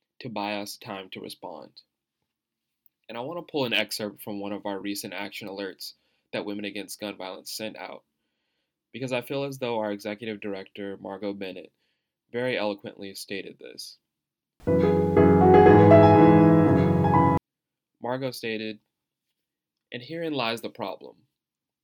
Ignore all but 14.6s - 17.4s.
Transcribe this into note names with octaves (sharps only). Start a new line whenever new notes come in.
F#2 E3 B4
G#4
F#2 E3 G#4
F#4
G#4
G#2 E3 G#4
B4
E5
G#5
G#2 E3
F#2 C#3 E3
G#5
C#3 E3 B5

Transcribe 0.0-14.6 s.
to buy us time to respond. And I want to pull an excerpt from one of our recent action alerts that Women Against Gun Violence sent out because I feel as though our executive director, Margot Bennett, very eloquently stated this.